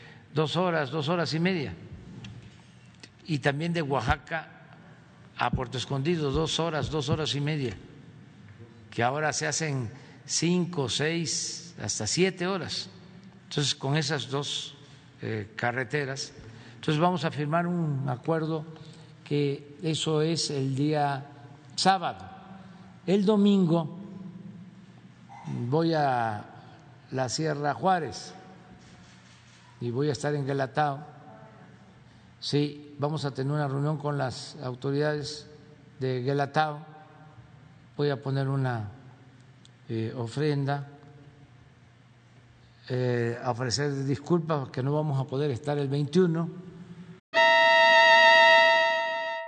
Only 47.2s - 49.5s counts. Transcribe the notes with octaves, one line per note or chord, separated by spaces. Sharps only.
E5 A#5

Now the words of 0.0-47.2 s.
dos horas, dos horas y media. Y también de Oaxaca a Puerto Escondido, dos horas, dos horas y media, que ahora se hacen cinco, seis, hasta siete horas. Entonces, con esas dos eh, carreteras, entonces vamos a firmar un acuerdo que eso es el día sábado el domingo voy a la Sierra Juárez y voy a estar en Guelatao. Sí, vamos a tener una reunión con las autoridades de Guelatao. Voy a poner una eh, ofrenda, eh, a ofrecer disculpas porque no vamos a poder estar el 21.